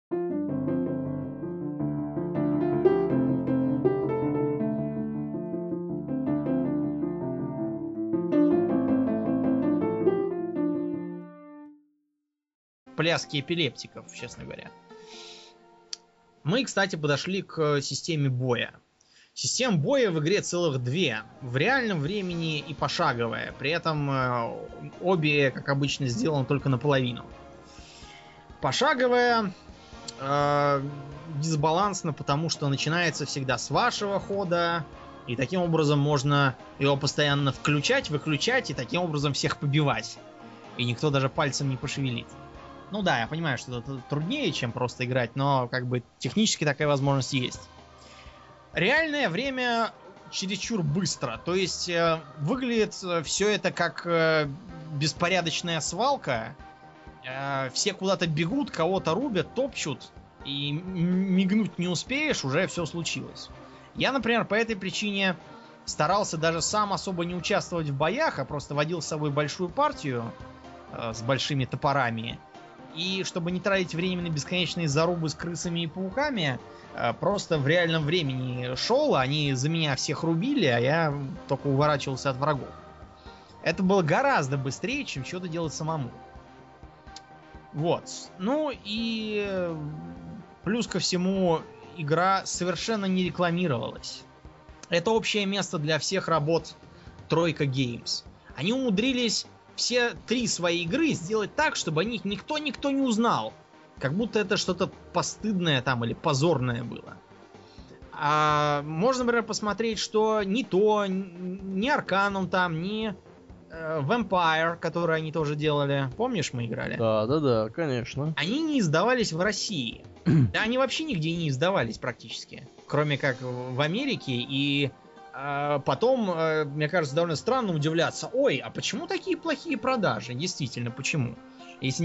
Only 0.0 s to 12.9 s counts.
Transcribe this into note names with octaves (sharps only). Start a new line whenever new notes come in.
F3 F4
G2 D4
G1 C4
F3 C4
G1 C4
G1
G1
F3
D3
D2
D3
F3
D2 D4
D3
F4
D2
G4
F3
F1 C4
F1
F1 C4
D3
F1 G4
F1
A4
D3
A4
F1
D3 A3
D2
D2
D3
F3
F3
F3
D2
D2 C4
D2 D4
F3 C4
D2 D4
D2
F3
C3
D2
A2
A2
A2
F3
F3 D4
A1 F4
A1 C4
A1 C4
A1 A3
A1 C4
A1 C4
F3 D4
A1 A4
F3
G4
F3
F4
A2
F3 D4
F3
F3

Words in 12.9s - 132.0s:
пляски эпилептиков, честно говоря. Мы, кстати, подошли к системе боя. Систем боя в игре целых две. В реальном времени и пошаговая. При этом э, обе, как обычно, сделаны только наполовину. Пошаговая э, дисбалансно, потому что начинается всегда с вашего хода, и таким образом можно его постоянно включать, выключать, и таким образом всех побивать. И никто даже пальцем не пошевелит. Ну да, я понимаю, что это труднее, чем просто играть, но как бы технически такая возможность есть. Реальное время чересчур быстро. То есть э, выглядит э, все это как э, беспорядочная свалка. Э, все куда-то бегут, кого-то рубят, топчут. И мигнуть не успеешь, уже все случилось. Я, например, по этой причине старался даже сам особо не участвовать в боях, а просто водил с собой большую партию э, с большими топорами. И чтобы не тратить время на бесконечные зарубы с крысами и пауками, э, просто в реальном времени шел, они за меня всех рубили, а я только уворачивался от врагов. Это было гораздо быстрее, чем что-то делать самому. Вот. Ну и э, плюс ко всему, игра совершенно не рекламировалась. Это общее место для всех работ Тройка Games. Они умудрились все три свои игры сделать так, чтобы о них никто-никто не узнал. Как будто это что-то постыдное там или позорное было. А можно, например, посмотреть, что ни то, ни Арканум там, ни э, Vampire, который они тоже делали. Помнишь, мы играли? Да, да, да, конечно. Они не издавались в России. да, они вообще нигде не издавались практически. Кроме как в Америке и а потом, э, мне кажется, довольно странно удивляться. Ой, а почему такие плохие продажи? Действительно, почему? Если